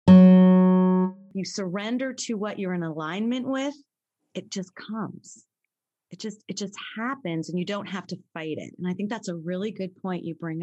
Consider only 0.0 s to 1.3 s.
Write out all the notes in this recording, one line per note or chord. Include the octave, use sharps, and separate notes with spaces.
F#3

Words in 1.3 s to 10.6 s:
you surrender to what you're in alignment with, it just comes. It just it just happens and you don't have to fight it. And I think that's a really good point you bring